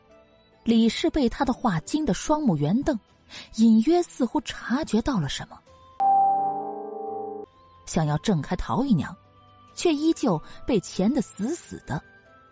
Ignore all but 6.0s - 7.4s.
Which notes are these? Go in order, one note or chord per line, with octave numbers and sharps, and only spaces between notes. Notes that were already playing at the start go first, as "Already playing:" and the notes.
Already playing: D#3 G3 C4
G2
D#3 G#3
A3
D4 G4
G#2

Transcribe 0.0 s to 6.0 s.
李氏被他的话惊得双目圆瞪，隐约似乎察觉到了什么，